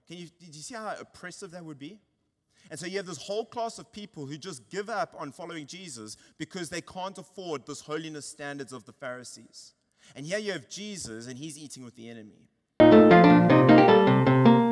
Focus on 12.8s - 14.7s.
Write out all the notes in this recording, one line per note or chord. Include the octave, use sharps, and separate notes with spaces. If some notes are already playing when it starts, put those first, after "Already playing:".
Already playing: A#2 D#4
A3
F3 F4
D4
A#2
C3 D#4
A#3 D#4
G4
G3 A4
C3
C3
A#3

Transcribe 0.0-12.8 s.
Can you, did you see how oppressive that would be? And so you have this whole class of people who just give up on following Jesus because they can't afford this holiness standards of the Pharisees. And here you have Jesus, and he's eating with the enemy.